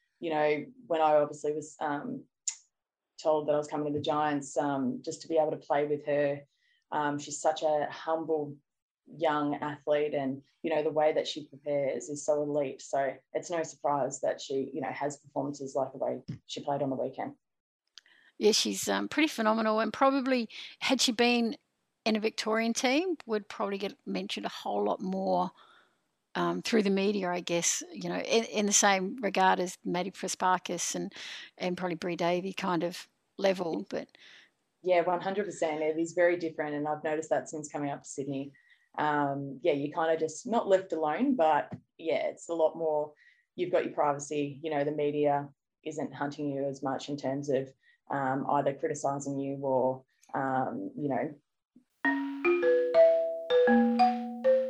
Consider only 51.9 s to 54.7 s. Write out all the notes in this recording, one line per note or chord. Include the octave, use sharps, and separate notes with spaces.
C#4
F4
B4
E5
B4
A#3
F#5
C5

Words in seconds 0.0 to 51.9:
You know, when I obviously was um, told that I was coming to the Giants, um, just to be able to play with her. Um, she's such a humble young athlete, and you know the way that she prepares is so elite. So it's no surprise that she, you know, has performances like the way she played on the weekend yeah, she's um, pretty phenomenal. And probably, had she been in a Victorian team, would probably get mentioned a whole lot more um, through the media, I guess. You know, in, in the same regard as Maddie Prespakis and and probably Bree Davey kind of level. But yeah, one hundred percent. It is very different, and I've noticed that since coming up to Sydney. Um, yeah, you kind of just not left alone, but yeah, it's a lot more. You've got your privacy. You know, the media isn't hunting you as much in terms of um, either criticizing you or, um, you know,